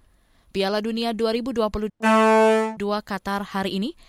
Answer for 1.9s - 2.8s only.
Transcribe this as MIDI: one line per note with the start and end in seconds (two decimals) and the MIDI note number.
2.03 2.69 57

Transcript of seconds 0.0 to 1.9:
Piala Dunia 2022